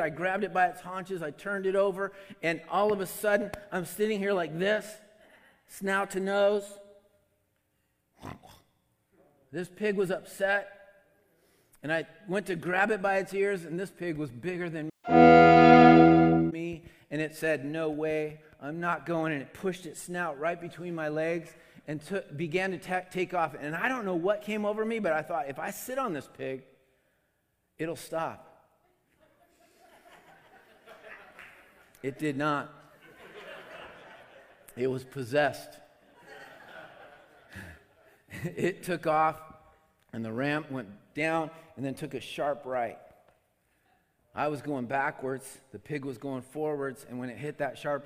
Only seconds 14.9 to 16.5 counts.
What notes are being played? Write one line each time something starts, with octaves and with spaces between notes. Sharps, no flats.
E2 B3 F5